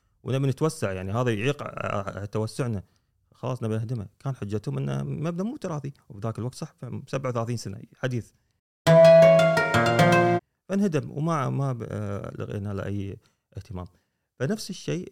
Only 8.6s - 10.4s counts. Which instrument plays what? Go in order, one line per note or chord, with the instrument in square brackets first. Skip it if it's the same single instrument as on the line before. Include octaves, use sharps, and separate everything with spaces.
[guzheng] E3
G#5
C#5
F5
A#4
A#2
F5
F3
C5